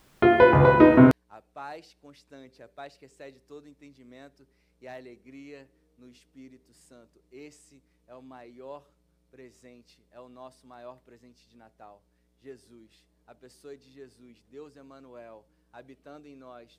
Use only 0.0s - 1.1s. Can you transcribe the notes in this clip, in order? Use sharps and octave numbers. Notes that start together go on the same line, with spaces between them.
F4
B4
C#2
B4
D#4
C3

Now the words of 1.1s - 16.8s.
A paz constante, a paz que excede todo entendimento e a alegria no Espírito Santo. Esse é o maior presente, é o nosso maior presente de Natal. Jesus, a pessoa de Jesus, Deus Emanuel, habitando em nós.